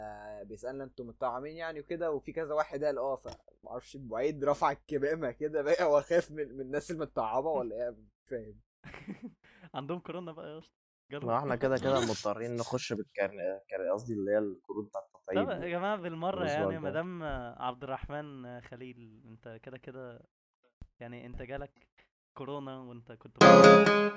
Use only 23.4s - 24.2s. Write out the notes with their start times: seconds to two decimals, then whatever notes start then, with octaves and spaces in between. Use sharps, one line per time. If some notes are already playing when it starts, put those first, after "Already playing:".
23.41 F2 C#3 F3 G#3
23.64 G#3
23.86 G#3